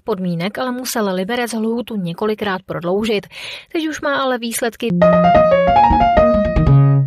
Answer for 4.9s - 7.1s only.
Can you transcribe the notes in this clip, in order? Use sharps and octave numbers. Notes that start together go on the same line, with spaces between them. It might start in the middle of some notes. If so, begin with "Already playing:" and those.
Already playing: F3
D#5
D#5
F5
F3 D#5
C#5
A#3 F5
G#5
A#5
D#4 G#5
C#4 F5
A#3 D#5
G#3
F3
D#3
C#3